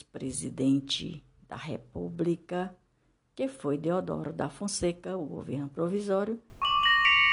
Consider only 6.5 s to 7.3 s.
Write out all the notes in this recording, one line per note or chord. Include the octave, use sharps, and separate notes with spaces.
C#6 D6 F#7
A#6 F#7
B6 C#7 D7 F7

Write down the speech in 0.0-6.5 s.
presidentes da República, que foi Deodoro da Fonseca, o governo provisório,